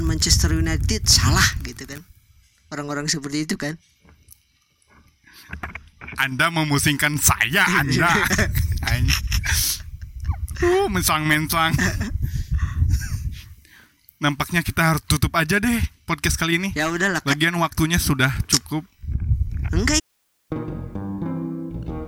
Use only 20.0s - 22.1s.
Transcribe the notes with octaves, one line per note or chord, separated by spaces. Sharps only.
A#2 D#3
F1
G2
E3 C4
D#1 A#1
D#1 D#2 D#3